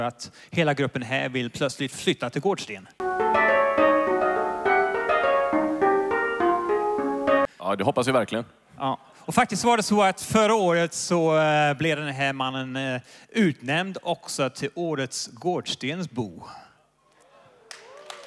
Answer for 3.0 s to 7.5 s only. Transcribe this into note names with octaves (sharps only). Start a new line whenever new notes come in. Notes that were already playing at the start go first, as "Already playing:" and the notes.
Already playing: F#4
A4
D5 E5
C#5
D#4 C#5 D#5
F#4
D#5 F5
A4
G4 E5 F#5
A#4
D#5 F5
C#5
D#4
G4
A#4
F4
G#4
C#4
C#4 C#5 D#5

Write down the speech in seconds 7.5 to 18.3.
Ja, det hoppas vi verkligen. Ja. Och faktiskt var det så att förra året så eh, blev den här mannen eh, utnämnd också till årets Gårdstensbo.